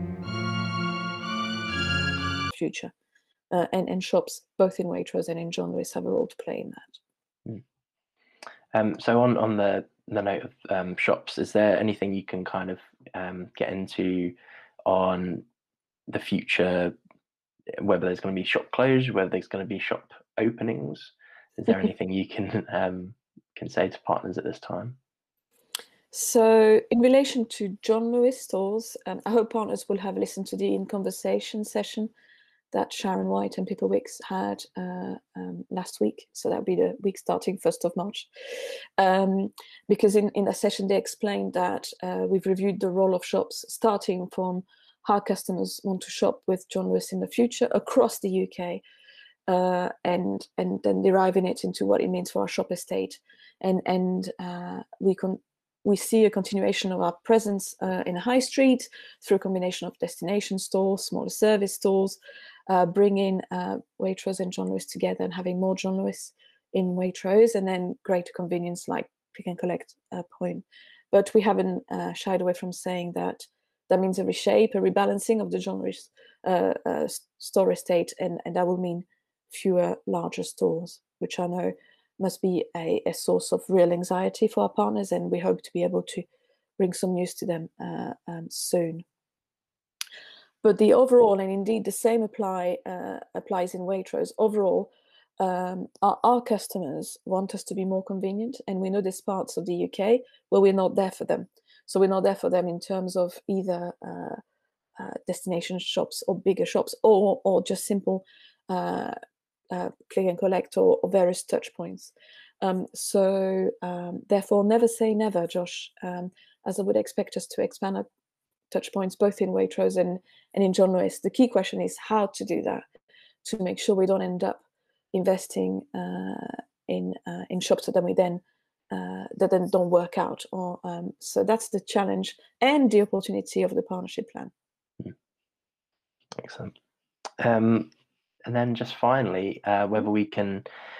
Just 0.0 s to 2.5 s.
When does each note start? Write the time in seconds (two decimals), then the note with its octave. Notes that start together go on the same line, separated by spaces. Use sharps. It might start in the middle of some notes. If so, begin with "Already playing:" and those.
Already playing: F#2 F3
0.26 A2 F3 C#6 F6
0.74 A2 F3
1.23 A2 F3 D6 F#6
1.70 F2 C#3 F3 F6 G#6
2.20 F#2 D6 F#6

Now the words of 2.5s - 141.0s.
future. Uh, and, and shops, both in Waitrose and in John Lewis, have a role to play in that. Mm. Um, so on on the the note of um, shops, is there anything you can kind of um, get into on the future, whether there's going to be shop closures, whether there's going to be shop openings? Is there anything you can um, can say to partners at this time? So, in relation to John Lewis stores, um, I hope partners will have listened to the in conversation session that Sharon White and Pippa Wicks had uh, um, last week. So that would be the week starting 1st of March. Um, because in, in that session, they explained that uh, we've reviewed the role of shops starting from how customers want to shop with John Lewis in the future across the UK. Uh, and and then deriving it into what it means for our shop estate, and and uh, we can we see a continuation of our presence uh, in a high street through a combination of destination stores, smaller service stores, uh, bringing uh, Waitrose and John Lewis together and having more John Lewis in Waitrose, and then greater convenience like pick and collect uh, point. But we haven't uh, shied away from saying that that means a reshape, a rebalancing of the John Lewis uh, uh, store estate, and, and that will mean fewer larger stores, which I know must be a, a source of real anxiety for our partners, and we hope to be able to bring some news to them uh, um, soon. But the overall, and indeed the same apply uh, applies in Waitrose. Overall, um, our, our, customers want us to be more convenient, and we know there's parts of the UK where we're not there for them. So we're not there for them in terms of either uh, uh, destination shops or bigger shops, or or just simple uh, uh, click and collect or, or various touch points. Um, so um, therefore, never say never, Josh, um, as I would expect us to expand our touch points both in Waitrose and, and in John Lewis. The key question is how to do that to make sure we don't end up investing uh, in uh, in shops that then we then uh, that then don't work out. Or um, so that's the challenge and the opportunity of the partnership plan. Hmm. Excellent. Um, and then just finally, uh, whether we can